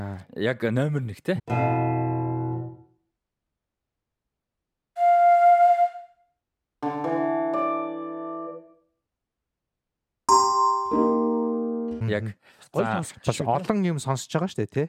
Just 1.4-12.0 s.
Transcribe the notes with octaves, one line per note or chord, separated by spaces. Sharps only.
F2 B2 E3
F5
D3
E3
D5
G4 A#5 C6
A#3 D#4 G4